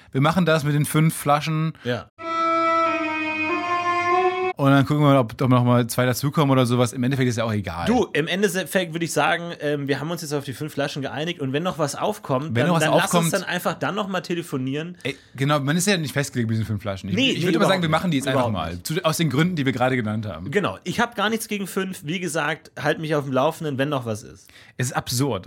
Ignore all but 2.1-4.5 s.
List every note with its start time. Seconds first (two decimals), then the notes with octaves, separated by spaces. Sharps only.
2.22 E4
2.86 D#4
3.49 F4
4.12 F#4